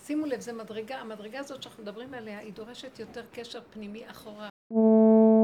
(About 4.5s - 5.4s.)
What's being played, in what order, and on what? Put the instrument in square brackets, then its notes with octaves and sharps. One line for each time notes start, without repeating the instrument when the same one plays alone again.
[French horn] A3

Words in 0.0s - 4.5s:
שימו לב, זו מדרגה, המדרגה הזאת שאנחנו מדברים עליה, היא דורשת יותר קשר פנימי אחורה